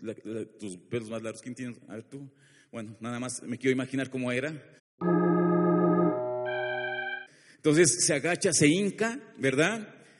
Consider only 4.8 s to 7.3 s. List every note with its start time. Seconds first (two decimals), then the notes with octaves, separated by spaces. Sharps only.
5.01 B2 F3 D#4 G#4
6.46 G5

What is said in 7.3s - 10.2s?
entonces se agacha, se hinca, ¿verdad?